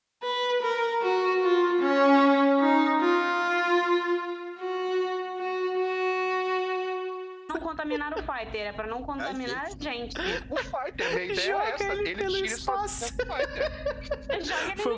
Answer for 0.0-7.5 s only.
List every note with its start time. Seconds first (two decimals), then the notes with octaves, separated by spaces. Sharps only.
0.23 B4
0.62 A#4
1.02 F#4
1.42 F4
1.81 C#4
2.60 D#4
3.00 F4
4.59 F#4
5.38 F#4
5.78 F#4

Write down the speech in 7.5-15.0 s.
não contaminar o fighter, é pra não contaminar a gente. O fighter, minha ideia Joga é essa. ele Ele, tira espaço. do fighter. Foi